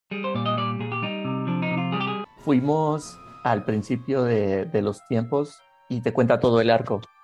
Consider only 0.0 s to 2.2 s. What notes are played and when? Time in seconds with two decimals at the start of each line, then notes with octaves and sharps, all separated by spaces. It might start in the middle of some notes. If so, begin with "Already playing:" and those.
0.11 G3 G#4
0.24 C5
0.35 A#2 D5
0.46 D#5
0.58 G3 D5
0.79 A#2 G#4
0.92 G4
1.03 G3 D#4
1.25 C3
1.47 F3 D4
1.62 D#4
1.71 C3
1.77 F4
1.92 G3 G#4
2.01 G4
2.07 G#4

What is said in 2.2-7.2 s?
fuimos al principio de, de, los tiempos y te cuenta todo el arco.